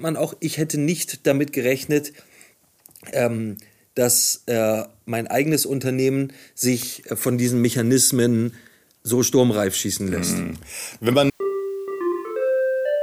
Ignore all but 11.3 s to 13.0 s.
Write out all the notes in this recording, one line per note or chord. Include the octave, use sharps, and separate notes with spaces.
G4
G4
F4
G4
A4
C5
D5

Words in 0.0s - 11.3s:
man auch. Ich hätte nicht damit gerechnet, ähm, dass äh, mein eigenes Unternehmen sich äh, von diesen Mechanismen so sturmreif schießen lässt. Hm. Wenn man